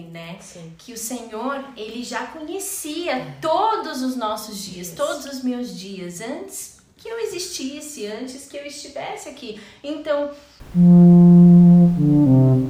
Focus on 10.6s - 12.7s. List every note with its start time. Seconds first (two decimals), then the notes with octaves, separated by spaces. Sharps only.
10.74 F3
11.97 D3
12.26 C3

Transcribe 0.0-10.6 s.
né, Sim. que o Senhor, ele já conhecia é. todos os nossos dias, todos os meus dias antes que eu existisse, antes que eu estivesse aqui. Então,